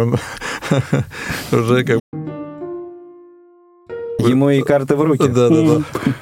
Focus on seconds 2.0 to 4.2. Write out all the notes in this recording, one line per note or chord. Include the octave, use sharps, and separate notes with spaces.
D#3
D4
F4
A#4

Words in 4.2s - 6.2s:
бы... Ему и карты в руки. Да-да-да.